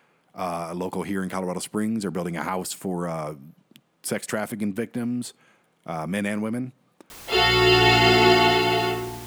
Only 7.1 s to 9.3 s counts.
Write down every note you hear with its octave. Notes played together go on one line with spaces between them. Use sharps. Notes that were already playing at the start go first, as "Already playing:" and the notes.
A#1 F#4 A4 F5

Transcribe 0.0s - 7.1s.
uh, a local here in Colorado Springs. They're building a house for uh, sex trafficking victims, uh, men and women.